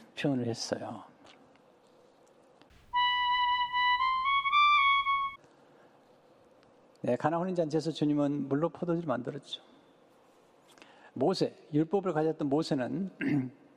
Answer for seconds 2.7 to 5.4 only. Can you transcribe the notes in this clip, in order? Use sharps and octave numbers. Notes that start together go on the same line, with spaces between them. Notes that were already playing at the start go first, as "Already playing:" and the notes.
B5
B5
C6
C#6
C#6
D6
C#6
C#6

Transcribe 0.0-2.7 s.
표현을 했어요.